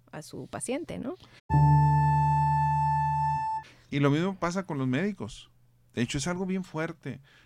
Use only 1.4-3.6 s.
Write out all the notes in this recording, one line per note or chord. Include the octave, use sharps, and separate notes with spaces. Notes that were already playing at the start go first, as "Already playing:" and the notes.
D#2 D3 A5